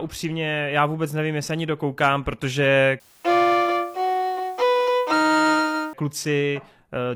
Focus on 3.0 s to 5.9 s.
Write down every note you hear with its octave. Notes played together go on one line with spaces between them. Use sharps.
F4 D5
F#4
B4
D#4 F6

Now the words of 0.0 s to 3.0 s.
upřímně já vůbec nevím, jestli ani dokoukám, protože